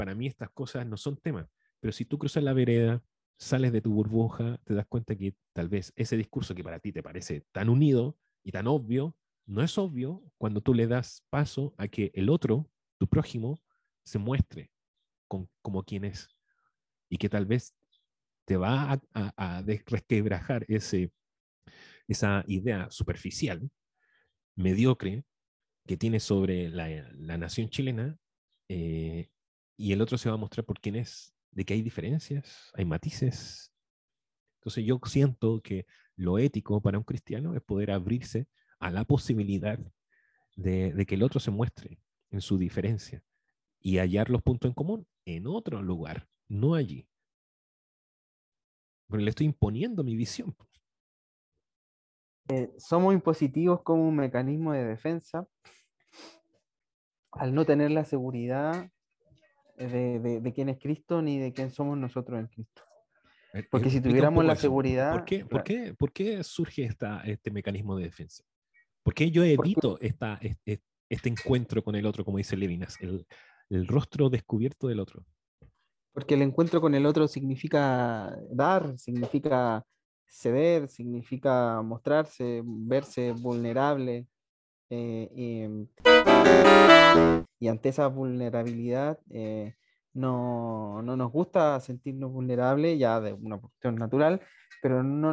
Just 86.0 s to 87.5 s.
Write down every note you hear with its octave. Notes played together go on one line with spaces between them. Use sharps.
A#3 D#4 B4
B2 G3 C#4 D#4 E4
F2 F#3 G#3 C#4 G4
G3 C#4 D#4 F4 G#4
E3 D4 E4
E2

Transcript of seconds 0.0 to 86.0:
para mí estas cosas no son temas. Pero si tú cruzas la vereda, sales de tu burbuja, te das cuenta que tal vez ese discurso que para ti te parece tan unido y tan obvio, no es obvio cuando tú le das paso a que el otro, tu prójimo, se muestre como quien es. Y que tal vez te va a, a, ese, esa idea superficial, mediocre, que tiene sobre la, nación chilena eh, y el otro se va a mostrar por quién es, de que hay diferencias, hay matices. Entonces yo siento que lo ético para un cristiano es poder abrirse a la posibilidad de, que el otro se muestre en su diferencia y hallar los puntos en común en otro lugar, no allí. Pero le estoy imponiendo mi visión. Eh, somos impositivos como un mecanismo de defensa al no tener la seguridad de, quién es Cristo ni de quién somos nosotros en Cristo. Eh, Porque si tuviéramos la seguridad... ¿Por qué, por qué, por qué surge esta, este mecanismo de defensa? ¿Por qué yo evito esta, este, este, encuentro con el otro, como dice Levinas, el, el rostro descubierto del otro? Porque el encuentro con el otro significa dar, significa ceder, significa mostrarse, verse vulnerable, eh,